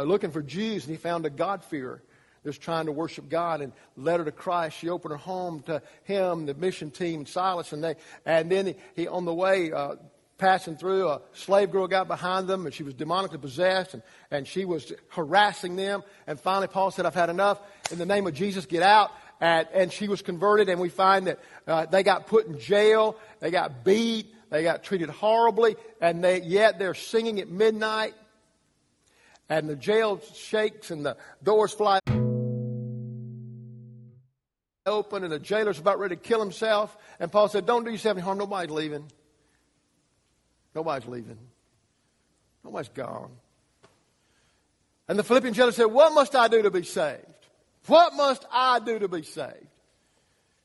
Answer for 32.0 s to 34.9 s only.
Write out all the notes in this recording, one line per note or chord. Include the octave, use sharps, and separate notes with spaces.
B2 A3